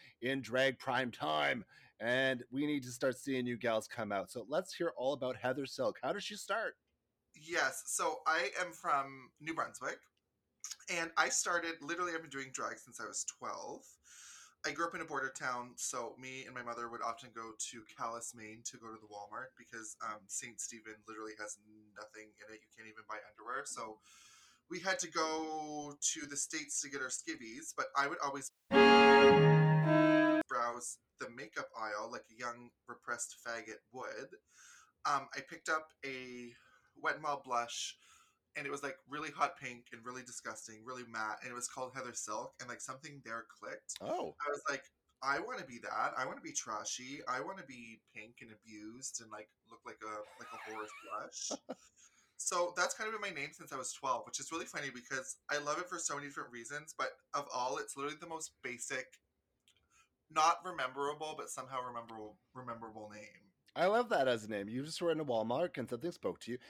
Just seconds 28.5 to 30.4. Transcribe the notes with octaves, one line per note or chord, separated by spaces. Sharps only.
A#3 C#4 G#4 G#5 F6
D#3
D#4 E4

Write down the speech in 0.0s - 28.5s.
in drag prime time, and we need to start seeing you gals come out. So let's hear all about Heather Silk. How did she start? Yes. So I am from New Brunswick, and I started literally. I've been doing drag since I was twelve. I grew up in a border town, so me and my mother would often go to Calais, Maine to go to the Walmart because um, St. Stephen literally has nothing in it. You can't even buy underwear. So we had to go to the States to get our skivvies, but I would always